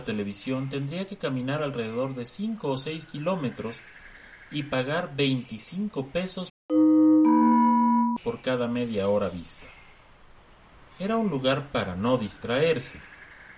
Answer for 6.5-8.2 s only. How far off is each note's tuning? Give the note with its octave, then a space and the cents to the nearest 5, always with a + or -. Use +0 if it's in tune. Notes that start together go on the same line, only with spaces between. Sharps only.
D#4 +0 B4 +40
A#3 +0 B5 -15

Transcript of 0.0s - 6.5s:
televisión, tendría que caminar alrededor de 5 o 6 kilómetros y pagar 25 pesos